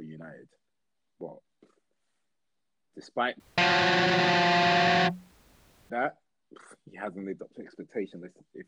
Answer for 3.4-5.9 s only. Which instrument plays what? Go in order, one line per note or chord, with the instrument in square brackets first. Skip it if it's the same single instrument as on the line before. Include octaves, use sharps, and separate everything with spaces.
[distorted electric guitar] F3 F#3